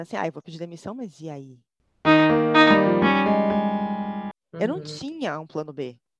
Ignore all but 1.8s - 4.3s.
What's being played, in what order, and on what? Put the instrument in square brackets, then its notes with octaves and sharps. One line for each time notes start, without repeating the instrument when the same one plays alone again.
[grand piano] D#3 [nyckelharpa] D#4
[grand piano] A#3
[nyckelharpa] D#4
[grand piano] G3
F3
[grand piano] G3 [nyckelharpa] C#4
[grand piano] G#3
G#3